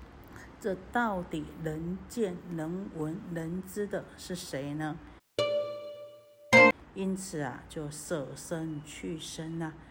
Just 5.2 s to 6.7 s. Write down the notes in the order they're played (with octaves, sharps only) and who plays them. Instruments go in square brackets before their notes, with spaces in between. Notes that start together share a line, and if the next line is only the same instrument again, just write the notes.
[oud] D5
[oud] A#3 D4 [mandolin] C5 [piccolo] C7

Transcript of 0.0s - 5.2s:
这到底能见、能闻、能知的是谁呢？